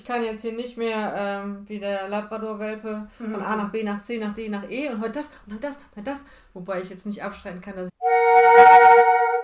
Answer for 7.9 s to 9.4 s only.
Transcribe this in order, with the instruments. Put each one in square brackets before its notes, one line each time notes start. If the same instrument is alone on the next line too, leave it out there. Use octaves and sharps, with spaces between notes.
[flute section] A#4 F#5